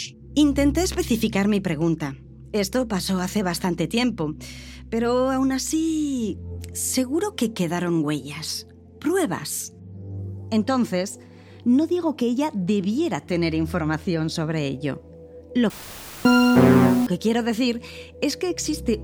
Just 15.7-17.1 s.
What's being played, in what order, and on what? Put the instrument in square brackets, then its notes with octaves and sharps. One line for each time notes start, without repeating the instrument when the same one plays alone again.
[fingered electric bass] B3 [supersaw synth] F6
[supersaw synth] F#2 C3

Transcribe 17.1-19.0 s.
que quiero decir es que existe